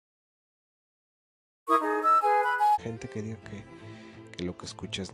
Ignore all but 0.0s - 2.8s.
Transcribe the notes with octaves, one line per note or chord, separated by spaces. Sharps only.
E4 A#4 C#6 D#6
D#4 G#4
D#5 E6
G#4 B4 G#5
B5 F#6
G#5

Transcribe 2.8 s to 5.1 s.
gente que diga que, que, lo que escuchas